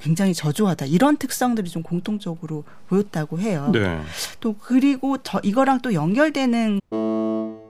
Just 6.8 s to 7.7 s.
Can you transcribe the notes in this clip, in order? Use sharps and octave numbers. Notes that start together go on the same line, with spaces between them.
A2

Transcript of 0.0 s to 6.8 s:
굉장히 저조하다. 이런 특성들이 좀 공통적으로 보였다고 해요. 네. 또 그리고 저 이거랑 또 연결되는